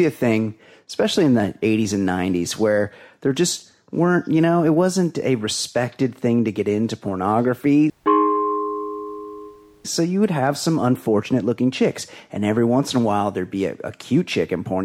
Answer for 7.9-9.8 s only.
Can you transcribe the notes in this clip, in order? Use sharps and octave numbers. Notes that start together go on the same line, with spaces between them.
D#4 G#4 C6 C#6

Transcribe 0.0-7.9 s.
be a thing especially in the 80s and 90s where they're just weren't, you know, it wasn't a respected thing to get into pornography.